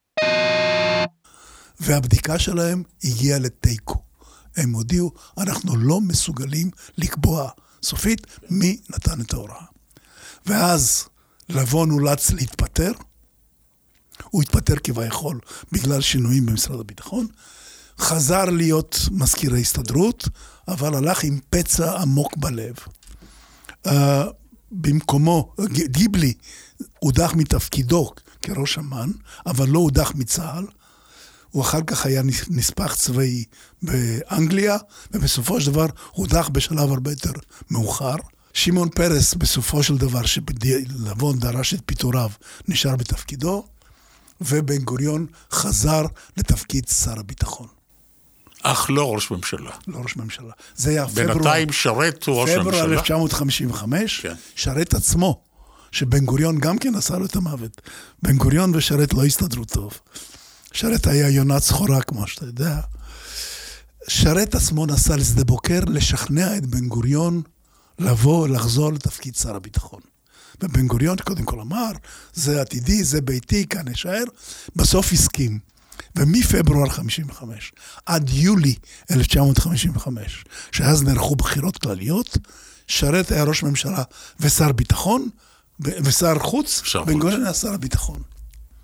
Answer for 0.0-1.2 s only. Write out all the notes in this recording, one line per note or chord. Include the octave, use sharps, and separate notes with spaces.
F3 D#5